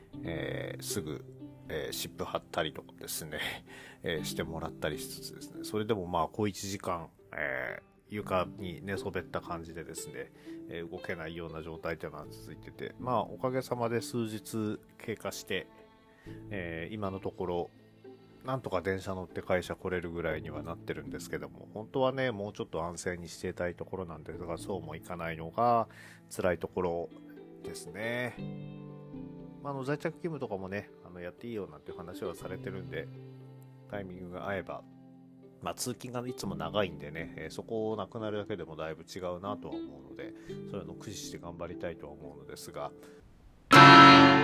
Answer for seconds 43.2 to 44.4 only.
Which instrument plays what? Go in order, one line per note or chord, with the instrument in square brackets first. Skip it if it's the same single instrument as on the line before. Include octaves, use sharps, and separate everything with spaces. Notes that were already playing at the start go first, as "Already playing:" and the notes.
[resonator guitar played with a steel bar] A2 C#3 F#3 [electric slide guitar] C#4 A5 [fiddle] F4 [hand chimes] E6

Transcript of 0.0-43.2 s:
えー、すぐ、えー、湿布貼ったりとかですね、えー、してもらったりしつつですね、それでもまあ小1時間、え床に寝そべった感じでですね、え動けないような状態というのは続いてて、まあおかげさまで数日経過して、え今のところなんとか電車乗って会社来れるぐらいにはなってるんですけども、本当はね、もうちょっと安静にしていたいところなんですが、そうもいかないのが辛いところですね。まあ、の在宅勤務とかもね、あのやっていいよなんて話はされてるんで、タイミングが合えば、まあ、通勤がいつも長いんでね、えー、そこをなくなるだけでもだいぶ違うなとは思うので、そういうのを駆使して頑張りたいとは思うのですが、